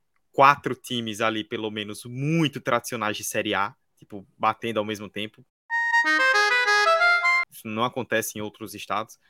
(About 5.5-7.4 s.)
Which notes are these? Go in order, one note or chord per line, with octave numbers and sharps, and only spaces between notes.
A#5
A#5
D#4
C5
G#4
B4
G#4
E5
F5
C6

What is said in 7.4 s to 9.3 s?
Isso não acontece em outros estados.